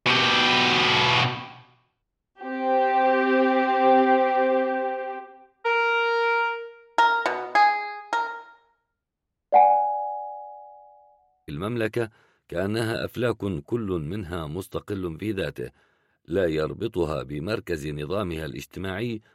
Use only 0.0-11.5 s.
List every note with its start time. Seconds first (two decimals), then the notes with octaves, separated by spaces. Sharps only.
0.07 B2 G4
2.41 C4 G4
5.64 A#4
6.98 A#4
7.26 B2
7.55 G#4
8.13 A#4
9.52 D5 F#5 G#5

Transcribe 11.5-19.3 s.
المملكة كأنها أفلاك كل منها مستقل في ذاته لا يربطها بمركز نظامها الاجتماعي